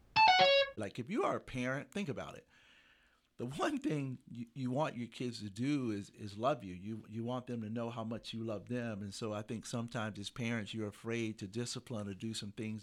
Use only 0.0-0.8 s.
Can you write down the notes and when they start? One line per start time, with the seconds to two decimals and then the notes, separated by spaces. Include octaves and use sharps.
0.17 A5
0.28 F#5
0.39 C#5